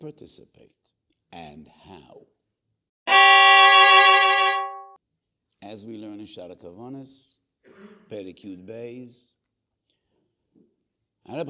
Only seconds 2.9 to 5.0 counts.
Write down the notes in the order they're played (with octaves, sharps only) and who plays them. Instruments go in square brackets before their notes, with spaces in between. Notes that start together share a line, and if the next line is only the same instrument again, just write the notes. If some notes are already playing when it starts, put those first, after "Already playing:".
[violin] G4 C#5